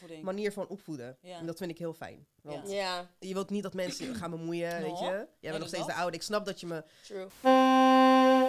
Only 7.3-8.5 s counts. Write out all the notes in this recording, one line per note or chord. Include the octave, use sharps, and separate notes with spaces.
C4